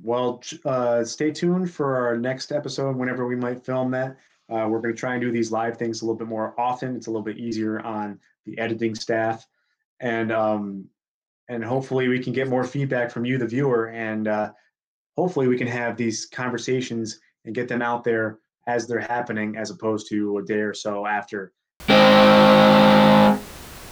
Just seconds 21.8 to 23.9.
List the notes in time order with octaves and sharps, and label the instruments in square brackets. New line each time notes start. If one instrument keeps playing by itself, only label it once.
[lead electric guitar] G#3 C4